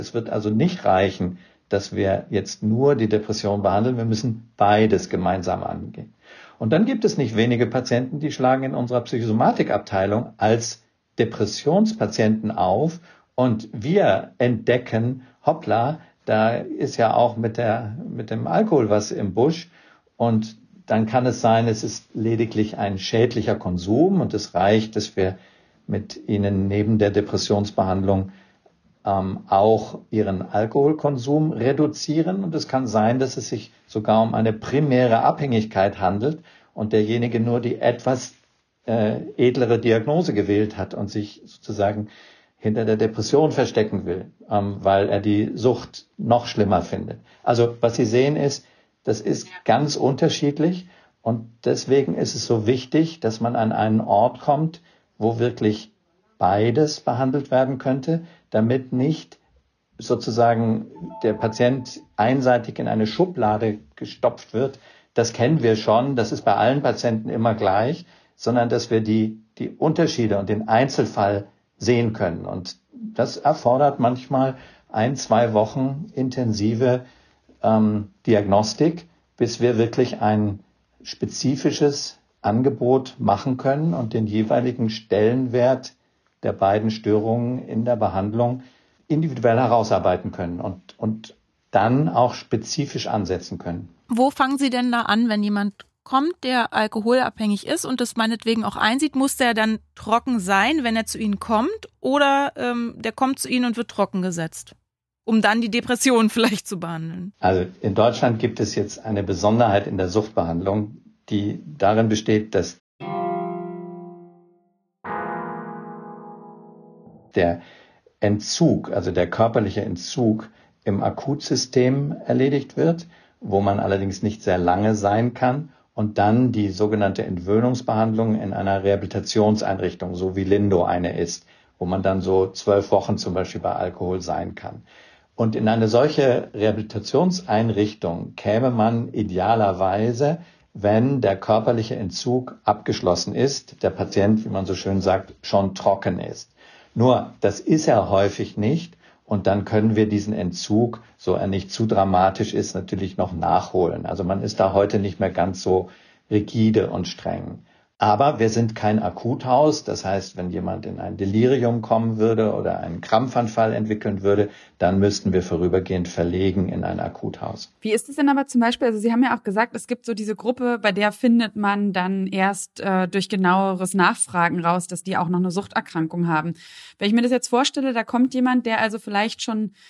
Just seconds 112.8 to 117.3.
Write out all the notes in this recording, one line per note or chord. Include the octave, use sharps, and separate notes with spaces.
F3 G3 E5
E3 F3 G#3 A#3 B3